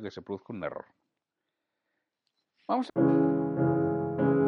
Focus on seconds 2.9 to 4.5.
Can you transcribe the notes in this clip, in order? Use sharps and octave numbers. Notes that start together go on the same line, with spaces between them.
C#3 E3 G#3 C#4 E4
C#3 E3 G#3 C#4 E4
C#3 E3 G#3 C#4 E4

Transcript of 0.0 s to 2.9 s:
de que se produzca un error. Vamos